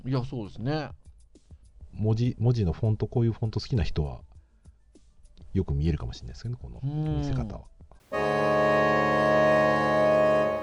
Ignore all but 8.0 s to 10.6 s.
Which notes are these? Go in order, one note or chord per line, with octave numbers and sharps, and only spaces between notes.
D2 G#2 G#3 C#5 D#5